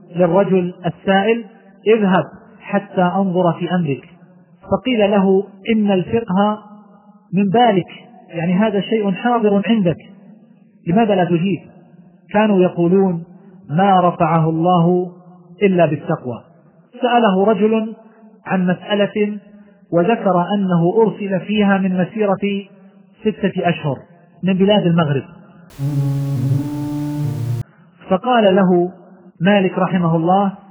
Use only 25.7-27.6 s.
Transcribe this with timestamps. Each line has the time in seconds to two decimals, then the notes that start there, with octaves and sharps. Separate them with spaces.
25.78 C#3
25.87 D3
25.94 C#3
26.36 A#2
26.45 C#3
26.54 D3
27.24 A#2
27.34 A#2
27.44 A#2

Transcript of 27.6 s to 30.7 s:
فقال له مالك رحمه الله